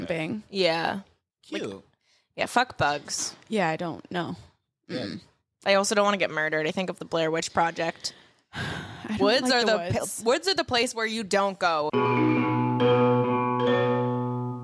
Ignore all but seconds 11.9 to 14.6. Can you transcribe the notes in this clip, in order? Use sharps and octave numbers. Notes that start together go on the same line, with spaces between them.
B2 G#4
F#4
D#4
F#4
B2
B2 B4
B2
B4
B2 C#5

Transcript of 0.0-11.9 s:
glamping. Yeah, cute. yeah. Fuck bugs. Yeah, I don't know. Yeah. Mm. I also don't want to get murdered. I think of the Blair Witch Project. Woods like are the the, woods. woods. woods are the place where you don't go.